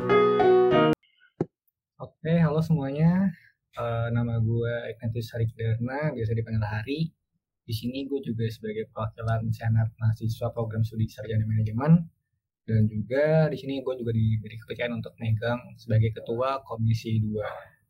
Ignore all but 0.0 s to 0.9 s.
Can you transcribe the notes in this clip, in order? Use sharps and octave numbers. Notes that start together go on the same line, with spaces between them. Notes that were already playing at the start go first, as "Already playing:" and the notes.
Already playing: B2 F#3 B3
G#4
F#4
D#3 A#3 D#4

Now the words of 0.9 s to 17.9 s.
Oke, halo semuanya. Eh, nama gue Ignatius Harikdarna, biasa dipanggil Hari. Di sini gue juga sebagai perwakilan Senat Mahasiswa Program Studi Sarjana Manajemen. Dan juga di sini gue juga diberi kepercayaan untuk megang sebagai ketua Komisi 2.